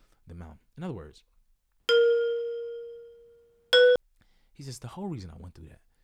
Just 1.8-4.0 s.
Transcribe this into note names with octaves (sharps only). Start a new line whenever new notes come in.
A#4
B4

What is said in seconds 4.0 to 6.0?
he says, The whole reason I went through that